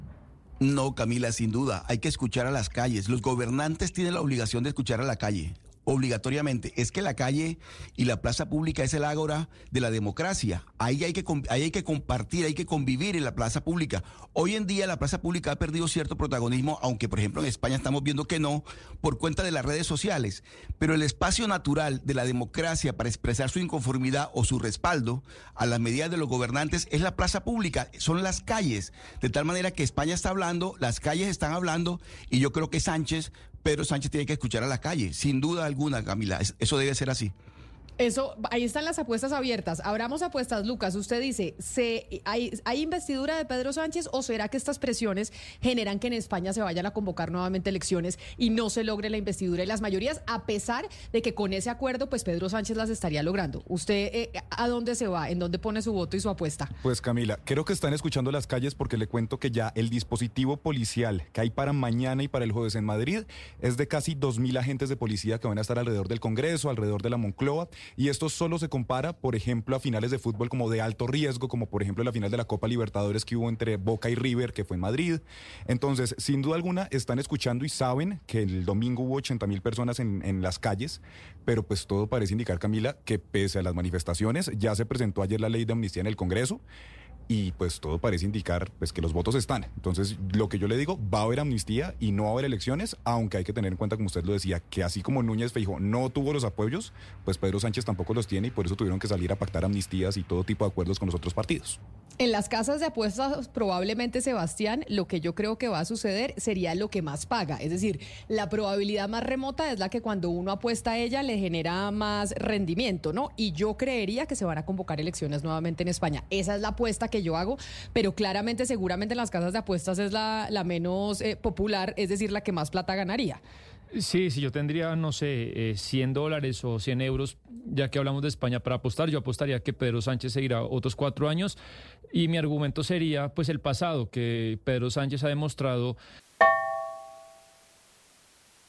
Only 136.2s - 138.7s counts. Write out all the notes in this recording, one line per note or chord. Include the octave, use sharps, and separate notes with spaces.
E5 G5 C#6